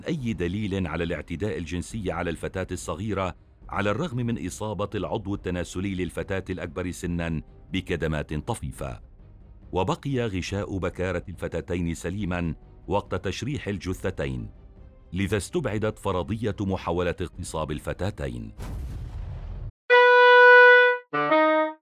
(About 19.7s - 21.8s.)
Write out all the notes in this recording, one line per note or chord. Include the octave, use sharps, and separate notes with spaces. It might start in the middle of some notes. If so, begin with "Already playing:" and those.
B4
D3
D#4